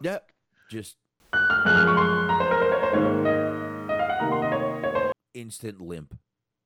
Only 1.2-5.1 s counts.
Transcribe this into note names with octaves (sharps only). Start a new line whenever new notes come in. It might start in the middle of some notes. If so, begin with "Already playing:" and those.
F#6
F6
F#2 F3 G#3 F#6
F6
C#6
C6
A#5
C5
A#4
C5
C#5
C5
G#2 D#3 A#3 C#5
D#5
D#5
F5
F#5
C3 D#3 A#3 A#5
C6
D#5
C#5
C#5
C5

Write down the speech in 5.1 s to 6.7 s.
instant limp.